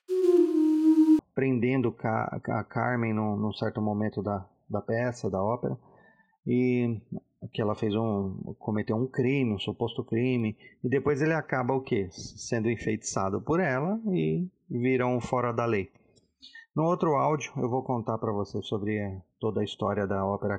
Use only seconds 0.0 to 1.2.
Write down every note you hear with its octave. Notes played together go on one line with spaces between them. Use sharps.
F#4
F4
D#4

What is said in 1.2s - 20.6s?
prendendo a Carmen num, certo momento da, da peça, da ópera, e que ela fez um cometeu um crime, um suposto crime, e depois ele acaba o quê? Sendo enfeitiçado por ela e vira um fora da lei. No outro áudio eu vou contar para você sobre eh, toda a história da ópera